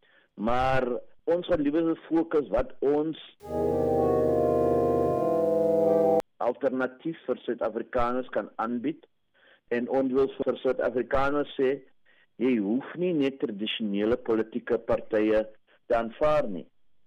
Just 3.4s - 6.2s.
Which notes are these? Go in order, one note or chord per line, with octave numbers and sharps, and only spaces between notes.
E2 C3 D#3 G#4
G4
F#4
F4
G#2 E3
G#4
G4